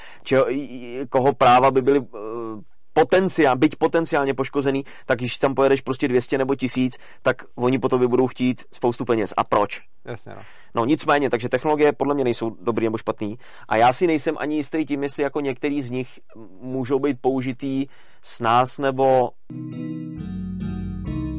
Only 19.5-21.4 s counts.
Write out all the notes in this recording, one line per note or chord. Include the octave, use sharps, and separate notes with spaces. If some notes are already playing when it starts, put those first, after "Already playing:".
Already playing: C3 E3 B3 D#4
C3 E3 B3 D#4
G1 F#2 D#3 F#3 A3
G1 F#2 D#3 F#3 A3
C2 C3 E3 A3 D#4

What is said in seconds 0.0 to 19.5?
Čeho, koho práva by byly uh, potenciál, byť potenciálně poškozený, tak když tam pojedeš prostě 200 nebo 1000, tak oni po tobě budou chtít spoustu peněz. A proč? Jasně, no. no nicméně, takže technologie podle mě nejsou dobrý nebo špatný. A já si nejsem ani jistý tím, jestli jako některý z nich můžou být použitý s nás nebo